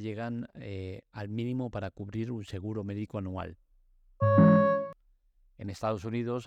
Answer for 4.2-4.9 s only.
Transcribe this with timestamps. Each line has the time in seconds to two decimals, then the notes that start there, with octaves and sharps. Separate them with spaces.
4.22 G#2 C#5
4.38 E3 G#3 C#4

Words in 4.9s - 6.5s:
En Estados Unidos,